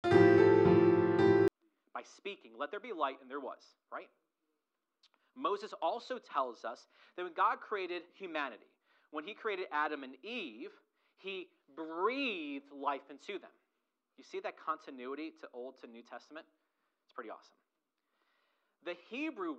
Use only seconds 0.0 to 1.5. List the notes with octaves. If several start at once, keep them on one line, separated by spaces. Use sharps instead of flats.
F4
A2 F3 G4
A4
A2 F3 F4
A2 F3 G4